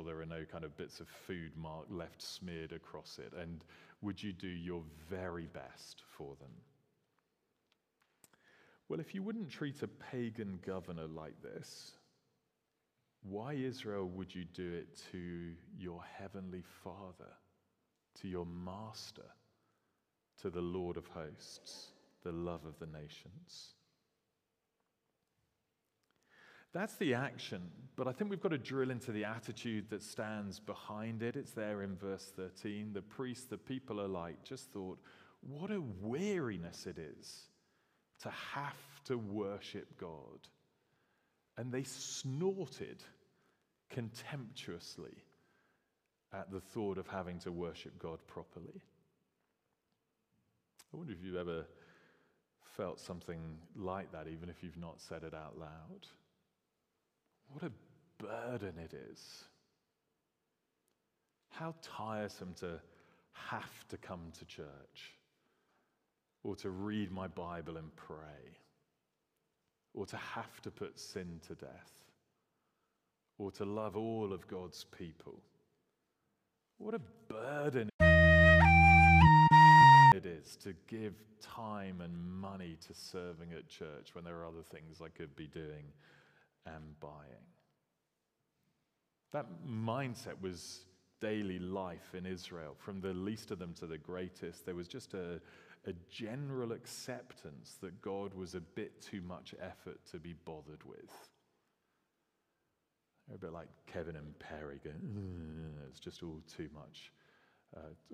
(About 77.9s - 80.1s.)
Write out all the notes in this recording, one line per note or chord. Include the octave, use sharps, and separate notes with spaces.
E2 E3 D#5
A#5
G5
D#3 A#5 B5
D#3 A#5
C#3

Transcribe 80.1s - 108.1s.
it is to give time and money to serving at church when there are other things I could be doing and buying. That mindset was daily life in Israel, from the least of them to the greatest. There was just a, a general acceptance that God was a bit too much effort to be bothered with. They're a bit like Kevin and Perry going, it's just all too much uh,